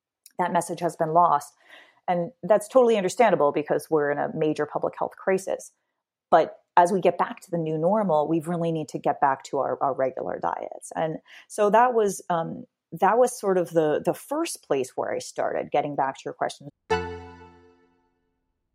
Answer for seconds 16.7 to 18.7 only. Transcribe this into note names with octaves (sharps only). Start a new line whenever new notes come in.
F2 A4 F#5 A5 B5 F#6